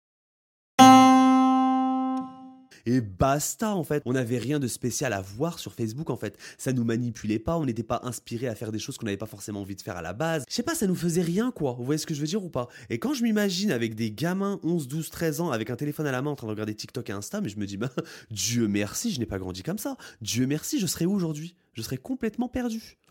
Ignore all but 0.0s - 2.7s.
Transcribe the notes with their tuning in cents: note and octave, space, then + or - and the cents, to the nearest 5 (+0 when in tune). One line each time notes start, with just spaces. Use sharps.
C4 -5